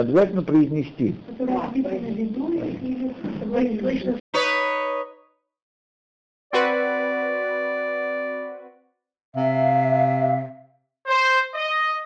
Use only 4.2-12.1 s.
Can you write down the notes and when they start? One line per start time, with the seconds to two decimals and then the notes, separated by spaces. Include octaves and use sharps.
4.34 D#4 B4 C#5
6.53 C4 F#4 B4 D5
9.36 C3 E5 F5
11.07 C5
11.54 D#5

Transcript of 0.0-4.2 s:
обязательно произнести. Слышно